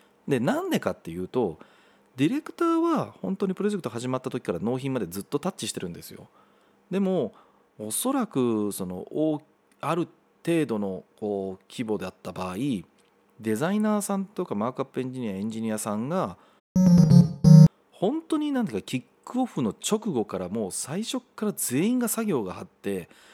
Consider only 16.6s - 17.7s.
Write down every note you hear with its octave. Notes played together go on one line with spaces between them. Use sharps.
F#3
F3
D#3 F#3
C#3 F3
D#3 F#3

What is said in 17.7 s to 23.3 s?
本当に何ていうかキックオフの直後からもう最初から全員が作業があって